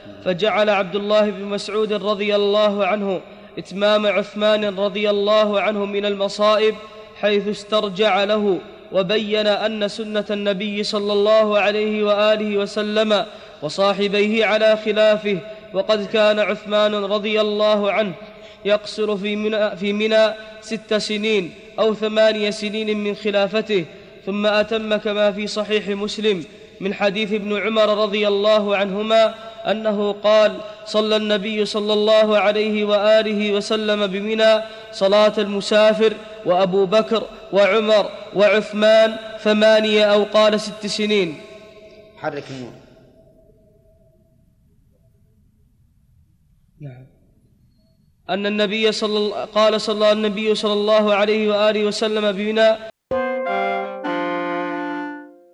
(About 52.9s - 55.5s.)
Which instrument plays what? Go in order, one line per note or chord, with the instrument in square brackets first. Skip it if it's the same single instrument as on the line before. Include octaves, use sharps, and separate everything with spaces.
[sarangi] B3 [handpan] C5
[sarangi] G3 [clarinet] F5
[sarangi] F3 [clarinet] D4